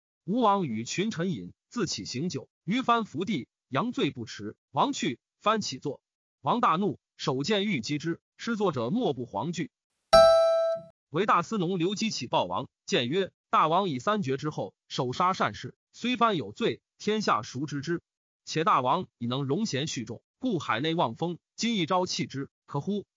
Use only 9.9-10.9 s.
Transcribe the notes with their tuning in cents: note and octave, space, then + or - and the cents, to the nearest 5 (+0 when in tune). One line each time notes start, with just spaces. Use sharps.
E5 +0 G5 +10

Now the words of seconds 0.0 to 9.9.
吴王与群臣饮，自起行酒。于藩伏地，佯醉不迟。王去，藩起坐。王大怒，手剑欲击之，失作者莫不惶惧。